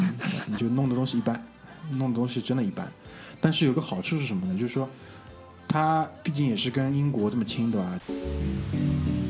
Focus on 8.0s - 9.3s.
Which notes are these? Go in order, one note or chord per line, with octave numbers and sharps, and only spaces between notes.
G#3 C#4 F#4 A4
D2
C#3 E3 G3
G2
D3 F#3 B3 D4
E2
B2 F#3 A3 D4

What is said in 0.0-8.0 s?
你就弄的东西一般，弄的东西真的一般。但是有个好处是什么呢？就是说。它毕竟也是跟英国这么亲，的吧？